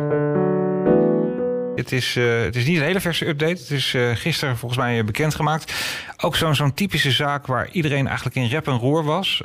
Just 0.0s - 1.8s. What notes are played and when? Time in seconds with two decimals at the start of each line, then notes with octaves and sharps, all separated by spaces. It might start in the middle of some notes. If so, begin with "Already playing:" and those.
Already playing: D3
0.11 D3
0.35 F#3
0.86 E3 A3 B3 D4 F#4
1.38 B3